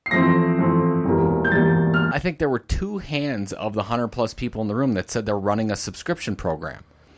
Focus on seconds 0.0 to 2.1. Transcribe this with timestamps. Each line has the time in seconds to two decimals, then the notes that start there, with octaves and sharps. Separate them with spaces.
0.06 C7
0.11 F2 E3 A3 C4 A#6
0.59 F2 E3 A3 C4
1.05 E1 E2 E3 G3 A#3
1.45 G6
1.52 E1 E2 E3 G3 A#3 A6
1.94 F6